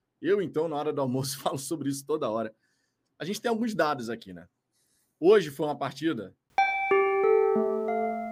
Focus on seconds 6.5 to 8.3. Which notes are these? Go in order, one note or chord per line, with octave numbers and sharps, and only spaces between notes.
G5
G4
A4
A3
F5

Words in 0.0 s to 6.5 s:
Eu, então, na hora do almoço, falo sobre isso toda hora. A gente tem alguns dados aqui, né? Hoje foi uma partida